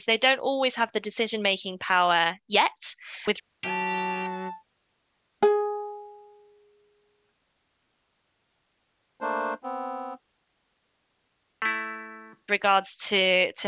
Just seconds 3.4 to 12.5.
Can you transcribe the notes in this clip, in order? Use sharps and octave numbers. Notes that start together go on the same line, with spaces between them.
F#3 G4 A5
G#4 G#5
A3 A#3 D4 C5
B3 C4
A3 E4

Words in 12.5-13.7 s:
regards to, to